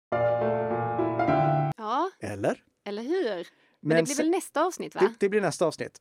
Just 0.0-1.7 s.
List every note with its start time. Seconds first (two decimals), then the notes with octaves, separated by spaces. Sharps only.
0.12 A#2 D5 F5
0.41 A3
0.70 A#2
0.99 E4
1.19 F5
1.28 D3 E5 G5